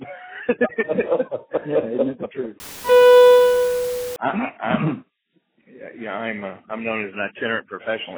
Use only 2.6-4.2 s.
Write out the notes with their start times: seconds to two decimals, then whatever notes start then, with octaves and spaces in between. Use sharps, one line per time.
2.85 B4